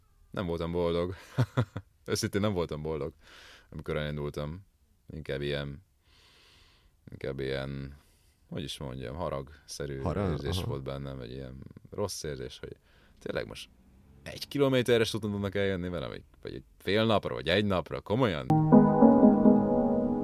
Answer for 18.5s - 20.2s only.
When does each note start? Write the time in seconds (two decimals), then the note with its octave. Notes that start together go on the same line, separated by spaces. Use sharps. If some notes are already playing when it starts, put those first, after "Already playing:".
Already playing: D#3
18.72 G#3 B3
19.01 A#3 C#4
19.22 G#3 B3
19.45 G#3 B3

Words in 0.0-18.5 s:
nem voltam boldog. Őszintén nem voltam boldog, amikor elindultam. Inkább ilyen, inkább ilyen, hogy is mondjam, haragszerű Harag? érzés Aha. volt bennem, vagy ilyen rossz érzés, hogy tényleg most egy kilométeres úton tudnak eljönni velem, vagy, vagy egy fél napra, vagy egy napra, komolyan,